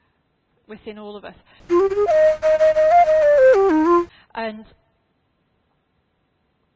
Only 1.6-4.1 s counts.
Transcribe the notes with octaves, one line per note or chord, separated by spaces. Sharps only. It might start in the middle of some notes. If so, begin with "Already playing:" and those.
F4
G4
G4
G#4
F5
D#5
D#5
D#5
D#5
F5
D#5
D5
C5
G4
D#4
F4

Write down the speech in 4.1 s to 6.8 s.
And